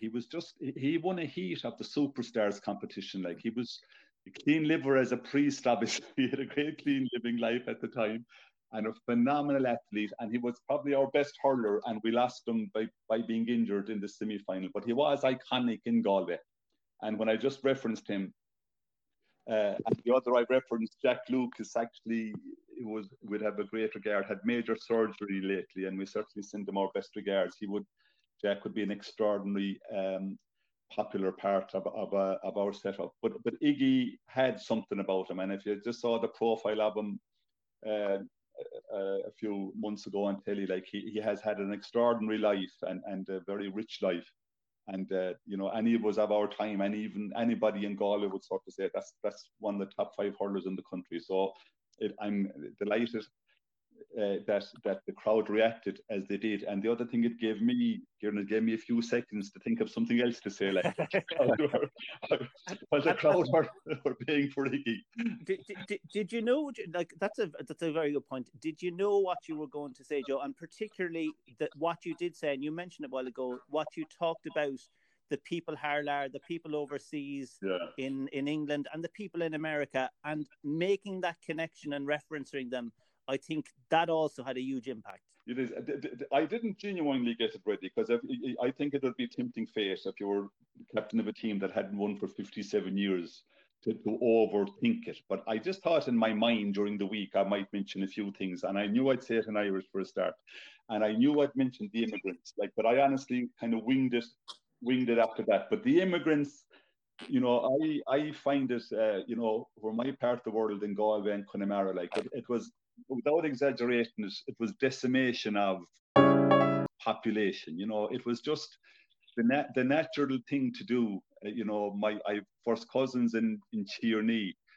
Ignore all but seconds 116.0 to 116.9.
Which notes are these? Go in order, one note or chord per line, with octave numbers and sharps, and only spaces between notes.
C#3 G3 C#4 E4 C#5
C#5
E5